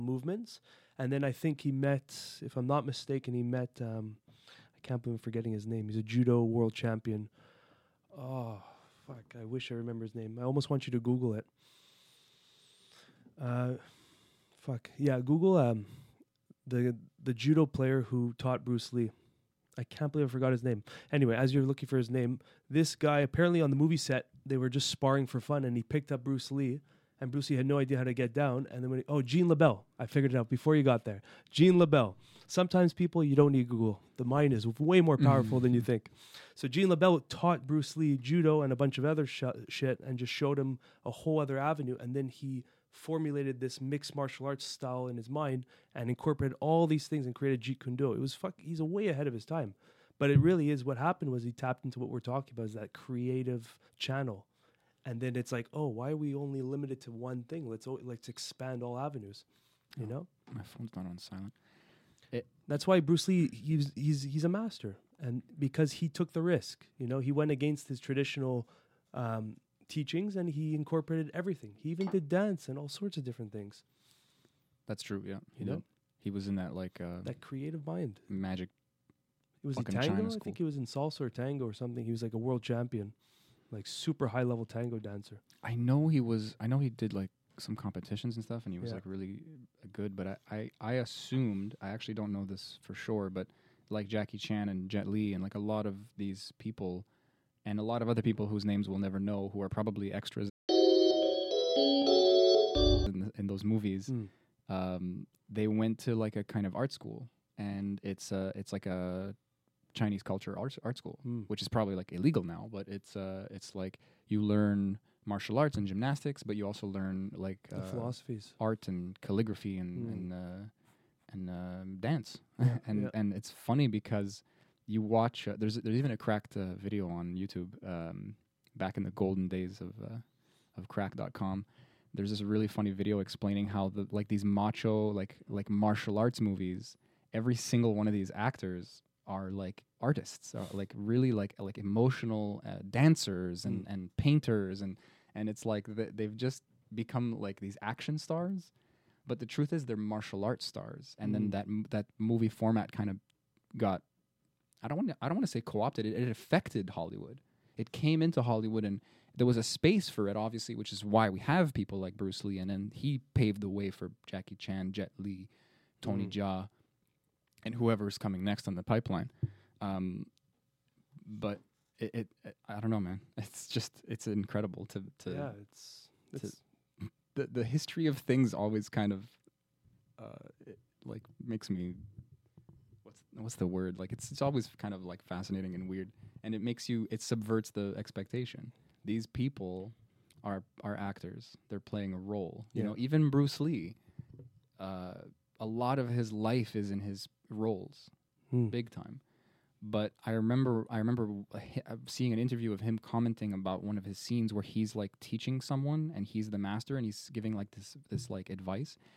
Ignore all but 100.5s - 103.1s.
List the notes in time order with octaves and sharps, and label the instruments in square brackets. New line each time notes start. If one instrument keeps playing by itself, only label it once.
[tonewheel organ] E4 F#4 G4 C5 D#5 F#5
C#5
G#4 B4 E5
C#4 C#5 G5
F#4 G#4 A4 C#5 E5 F#5
G1 C#2 G2 D4 F#4 D5